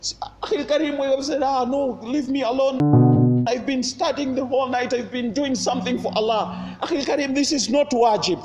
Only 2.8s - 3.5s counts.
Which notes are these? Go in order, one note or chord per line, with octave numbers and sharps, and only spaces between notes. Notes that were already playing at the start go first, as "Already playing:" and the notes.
Already playing: D3
B2
B2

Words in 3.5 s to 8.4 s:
I've been studying the whole night. I've been doing something for Allah. Akhil Karim, this is not wajib.